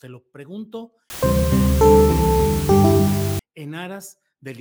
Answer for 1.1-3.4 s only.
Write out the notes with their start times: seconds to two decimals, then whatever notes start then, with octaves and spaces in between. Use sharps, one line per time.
1.22 D2 C3 E3 G3 C5
1.52 D2 C3 G3
1.81 D2 D3 G3 A4
2.10 C2 C3 E3
2.40 E2 D3 G3
2.69 G2 D3 G3 G4
2.84 E4
2.98 G2 G3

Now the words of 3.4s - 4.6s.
en aras del